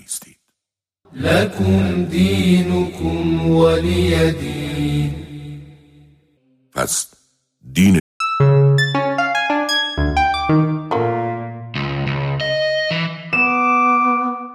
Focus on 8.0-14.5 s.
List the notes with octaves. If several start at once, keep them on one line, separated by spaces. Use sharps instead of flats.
E6
C#3
A6
C#4
F5
G#5
D4
G#6
D2
G5
D6
D#3
A#2 A3 A#3 F4
C#2
C#2
D#5
E3
B3 D6 E7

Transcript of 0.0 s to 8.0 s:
نیستید. لكم دينكم ولي دين. پس دین